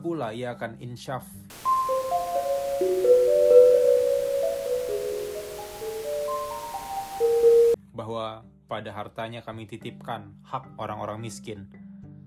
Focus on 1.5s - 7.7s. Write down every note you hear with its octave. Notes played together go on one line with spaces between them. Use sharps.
C6
C5
F5
C#5
C#5
F#4
B4
D5
B4
C#5
C#5
C#5
E5
B4
G#4
F#4
D#5
G#5
A4
D5
C6
A#5
G5
G5
A#4
A#4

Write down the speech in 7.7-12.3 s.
bahwa pada hartanya kami titipkan hak orang-orang miskin?